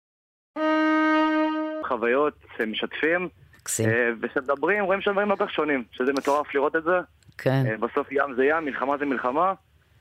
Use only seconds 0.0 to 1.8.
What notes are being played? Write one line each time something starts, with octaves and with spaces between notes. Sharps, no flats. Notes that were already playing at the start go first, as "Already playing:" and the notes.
D#4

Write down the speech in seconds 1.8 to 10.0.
חוויות, משתפים. וכשמדברים, רואים שהדברים לא כך שונים, שזה מטורף לראות את זה. כן. בסוף ים זה ים, מלחמה זה מלחמה,